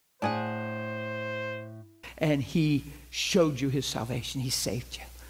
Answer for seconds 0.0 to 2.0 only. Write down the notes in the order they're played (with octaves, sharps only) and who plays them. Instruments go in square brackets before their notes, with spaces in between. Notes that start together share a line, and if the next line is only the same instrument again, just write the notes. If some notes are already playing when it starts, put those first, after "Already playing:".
[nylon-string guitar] A2 [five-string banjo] D4 G#4 F#5 [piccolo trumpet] C5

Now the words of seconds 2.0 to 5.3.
and he showed you his salvation. He saved you.